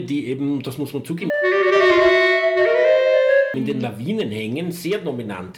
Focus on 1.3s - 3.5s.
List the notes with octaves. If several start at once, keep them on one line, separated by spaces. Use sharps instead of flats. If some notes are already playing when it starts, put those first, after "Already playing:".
Already playing: D5
F#4
G4
F#4
D5
G4 D#5
F#4 E5
F4 D#5
F#4 E5
F#4 D#5
A#4
B4
C5
D5
C#5